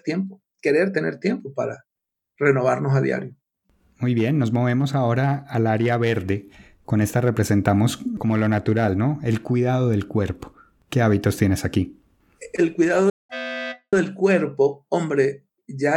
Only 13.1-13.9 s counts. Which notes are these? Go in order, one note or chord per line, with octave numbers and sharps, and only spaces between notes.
B3 C5 E5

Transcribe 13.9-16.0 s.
del cuerpo, hombre, ya